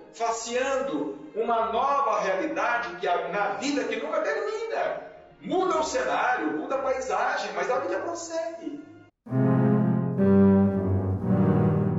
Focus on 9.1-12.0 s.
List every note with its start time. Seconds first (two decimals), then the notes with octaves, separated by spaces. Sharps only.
9.30 A2 C3 F3 G#3
10.16 G2 G3
10.74 G1 F#2
11.20 A#1 G2 A#2 D#3 F#3 G3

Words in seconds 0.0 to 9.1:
faceando uma nova realidade que na vida que nunca termina. Muda o cenário, muda a paisagem, mas a vida prossegue.